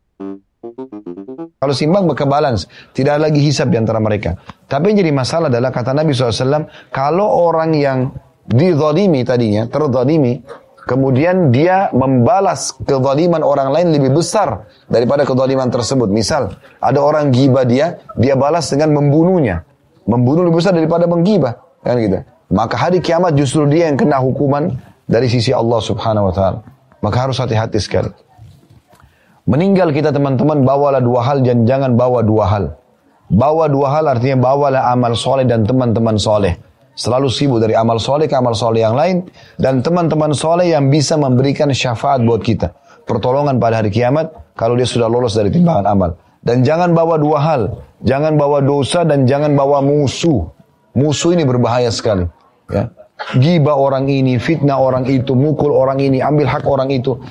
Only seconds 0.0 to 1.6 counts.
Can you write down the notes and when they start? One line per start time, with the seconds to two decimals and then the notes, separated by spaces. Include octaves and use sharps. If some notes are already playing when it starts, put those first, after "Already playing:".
0.20 G2
0.63 A#2
0.78 C3
0.92 G#2
1.06 F2
1.16 G2
1.28 C3
1.38 E3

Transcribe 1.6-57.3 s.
Kalau seimbang berkebalans, tidak lagi hisab di antara mereka. Tapi yang jadi masalah adalah kata Nabi SAW, kalau orang yang dizalimi tadinya, terzalimi, kemudian dia membalas kezaliman orang lain lebih besar daripada kezaliman tersebut. Misal, ada orang gibah dia, dia balas dengan membunuhnya. Membunuh lebih besar daripada menggibah. Kan gitu. Maka hari kiamat justru dia yang kena hukuman dari sisi Allah Subhanahu wa taala. Maka harus hati-hati sekali. Meninggal kita teman-teman bawalah dua hal dan jangan bawa dua hal. Bawa dua hal artinya bawalah amal soleh dan teman-teman soleh. Selalu sibuk dari amal soleh ke amal soleh yang lain. Dan teman-teman soleh yang bisa memberikan syafaat buat kita. Pertolongan pada hari kiamat kalau dia sudah lolos dari timbangan amal. Dan jangan bawa dua hal. Jangan bawa dosa dan jangan bawa musuh. Musuh ini berbahaya sekali. Ya. Giba orang ini, fitnah orang itu, mukul orang ini, ambil hak orang itu.